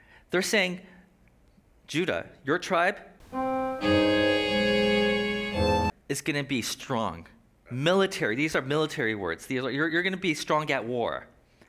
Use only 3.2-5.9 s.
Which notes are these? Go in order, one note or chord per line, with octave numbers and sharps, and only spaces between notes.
C4
G2 D#4 G#4 C5 C#5
B1 G#3 C5
E2 G#2 C5 A5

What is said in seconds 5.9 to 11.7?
is going to be strong. Military, these are military words. These are, you're, you're going to be strong at war.